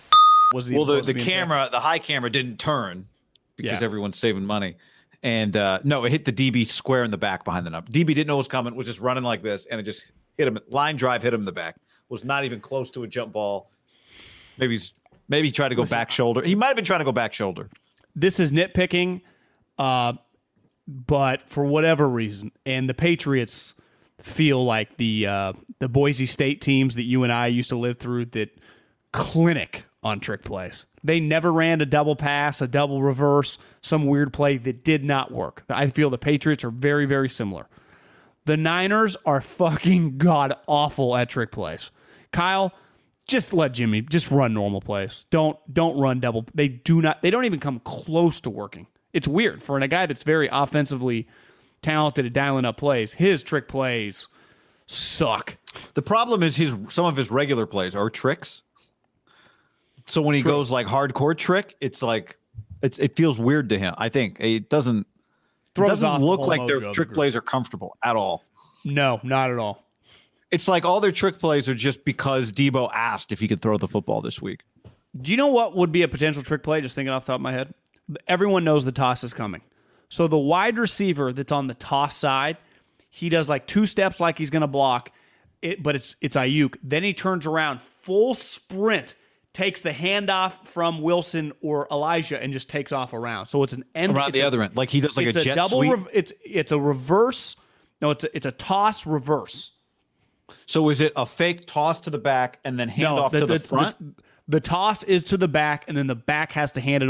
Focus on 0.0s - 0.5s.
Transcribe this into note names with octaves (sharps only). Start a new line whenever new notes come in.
D#6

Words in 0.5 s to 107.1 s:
Was he Well, the, the to be in the- camera, the high camera didn't turn because Yeah. everyone's saving money. And uh, no, it hit the DB square in the back behind the number. DB didn't know it was coming, was just running like this, and it just hit him. Line drive hit him in the back. Was not even close to a jump ball. Maybe he's maybe he tried to go back shoulder. He might have been trying to go back shoulder. this is nitpicking, uh, but for whatever reason, and the Patriots feel like the uh, the Boise State teams that you and I used to live through that clinic on trick plays. They never ran a double pass, a double reverse, some weird play that did not work. I feel the Patriots are very, very similar. The Niners are fucking god awful at trick plays. Kyle, just let Jimmy just run normal plays. Don't don't run double. They do not. They don't even come close to working. It's weird for a guy that's very offensively talented at dialing up plays. His trick plays suck. The problem is his some of his regular plays are tricks. So when he goes like hardcore trick, it's like it's it feels weird to him. I think it doesn't. It doesn't look like their of the trick plays are comfortable at all. No, not at all. It's like all their trick plays are just because Deebo asked if he could throw the football this week. Do you know what would be a potential trick play? Just thinking off the top of my head. Everyone knows the toss is coming. So the wide receiver that's on the toss side, he does like two steps like he's going to block, it, but it's it's Aiyuk. Then he turns around, full sprint, takes the handoff from Wilson or Elijah, and just takes off around. So it's an end Around the a- other end, like he does like a it's jet double. sweep. rev- it's it's a reverse. No, it's a, it's a toss reverse. so is it a fake toss to the back and then hand off to the, front? The, the toss is to the back, and then the back has to hand it